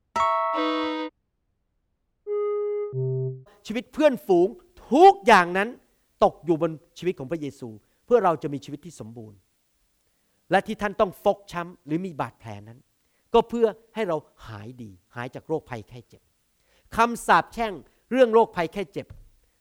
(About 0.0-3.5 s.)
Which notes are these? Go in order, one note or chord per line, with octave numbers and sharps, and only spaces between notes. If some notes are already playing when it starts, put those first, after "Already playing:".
E5 A#5 C#6
D#4 B4
G#4
C3